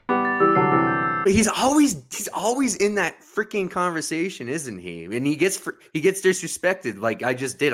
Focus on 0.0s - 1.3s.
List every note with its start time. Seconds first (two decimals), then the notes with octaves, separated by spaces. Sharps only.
0.09 G3 B3 D6
0.25 A6
0.40 E3 G3 E6
0.55 D3 F#3 C7
0.72 C3 E3 E6
0.87 G6
1.03 E6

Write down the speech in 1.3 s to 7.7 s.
He's always he's always in that freaking conversation, isn't he? And he gets fr- he gets disrespected. Like I just did.